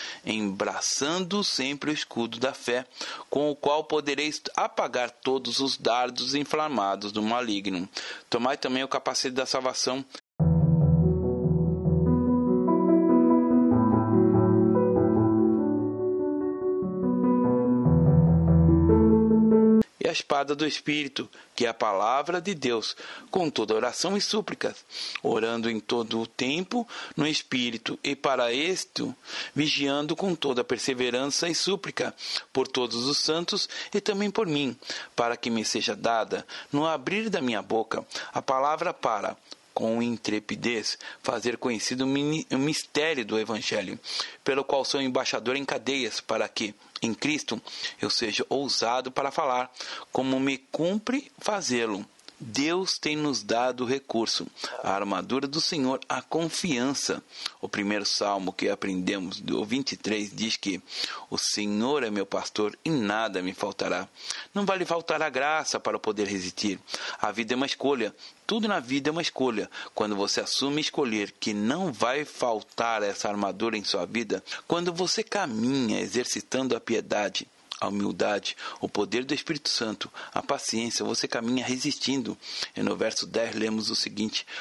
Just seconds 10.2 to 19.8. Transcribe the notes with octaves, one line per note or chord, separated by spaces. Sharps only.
E2
E2
E2
F#3
B2
E2
F#3
E2
B3
B3
F#3
E4
E4
B3
E4
B3
A2
A2
F#3
A2
F#3
B4
A2
A2
F#4
D4
F#4
F#4
D4
F#4
F#4
F#3
B3
B3
B2
B3
E2
E2
E2
E2
E3
A3
A3
A3
A3